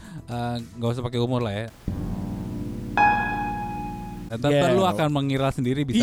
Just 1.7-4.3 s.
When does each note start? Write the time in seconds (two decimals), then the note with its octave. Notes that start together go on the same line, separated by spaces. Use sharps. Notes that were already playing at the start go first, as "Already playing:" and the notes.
1.88 F1 A#1 G2
2.97 G#5